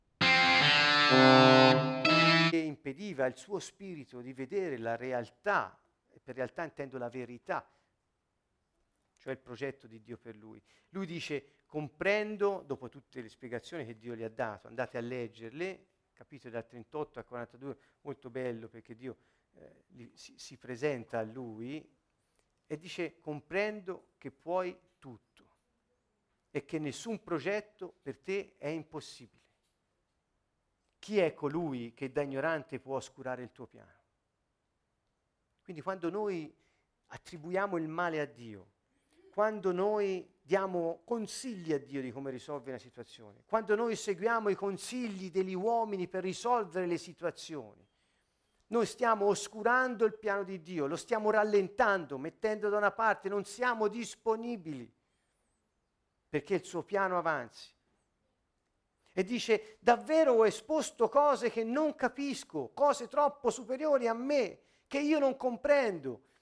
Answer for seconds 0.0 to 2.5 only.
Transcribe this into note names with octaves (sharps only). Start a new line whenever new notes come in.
F3 C4
D3
C3
E3 D#4 E5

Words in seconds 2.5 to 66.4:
impediva al suo spirito di vedere la realtà, e per realtà intendo la verità, cioè il progetto di Dio per lui. Lui dice, comprendo, dopo tutte le spiegazioni che Dio gli ha dato, andate a leggerle, capitoli dal 38 al 42, molto bello perché Dio eh, li, si, si presenta a lui e dice comprendo che puoi tutto e che nessun progetto per te è impossibile. Chi è colui che da ignorante può oscurare il tuo piano? Quindi quando noi attribuiamo il male a Dio, quando noi diamo consigli a Dio di come risolvere una situazione, quando noi seguiamo i consigli degli uomini per risolvere le situazioni, noi stiamo oscurando il piano di Dio, lo stiamo rallentando, mettendo da una parte, non siamo disponibili perché il suo piano avanzi. E dice, davvero ho esposto cose che non capisco, cose troppo superiori a me, che io non comprendo.